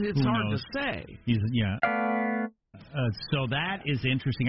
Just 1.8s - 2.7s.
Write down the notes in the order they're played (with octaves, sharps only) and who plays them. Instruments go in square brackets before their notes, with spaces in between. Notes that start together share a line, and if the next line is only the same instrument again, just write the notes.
[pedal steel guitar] A3 B3 D5 F5